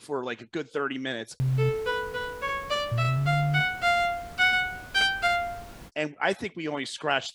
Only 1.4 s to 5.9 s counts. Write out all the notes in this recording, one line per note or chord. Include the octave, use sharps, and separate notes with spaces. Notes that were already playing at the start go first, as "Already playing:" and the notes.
Already playing: C3
A4
B4
B4
C#5
D5
A#2
B2 E5
C3
C#3
D3 F5
F#5
F5
F#5
G5
F5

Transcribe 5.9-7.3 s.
and i think we only scratched